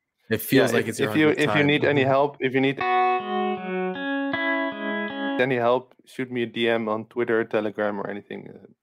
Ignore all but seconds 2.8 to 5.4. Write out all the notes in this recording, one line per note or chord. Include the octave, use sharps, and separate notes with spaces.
B3 F#4
G#3
F#3
C#4
C#4 E4
G#3
C#4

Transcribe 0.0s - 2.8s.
It feels yeah, like it's if you if you need any help, if you need